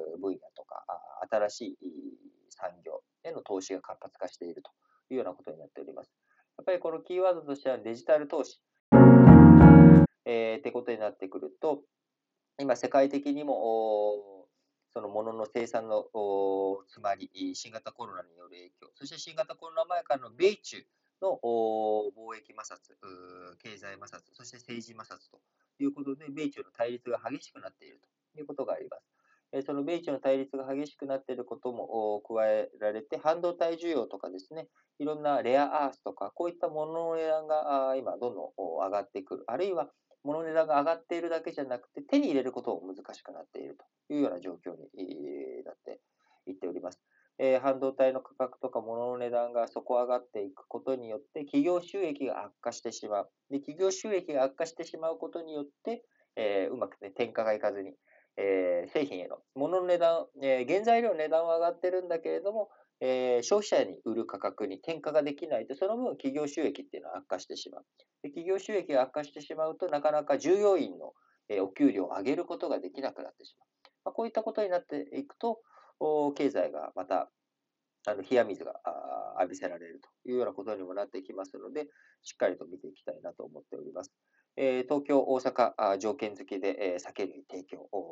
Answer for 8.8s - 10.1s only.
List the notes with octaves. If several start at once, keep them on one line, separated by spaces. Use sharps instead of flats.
C3 F#3 A#3 C#4
F2 D#3 A#3 C#4
F2 D#3 A#3 C#4